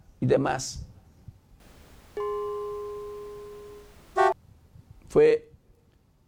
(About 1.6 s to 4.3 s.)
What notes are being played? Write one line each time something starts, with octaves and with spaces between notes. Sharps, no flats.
G#4 C6
F#4 G4 E5 F5 A5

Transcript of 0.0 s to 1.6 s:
y demás.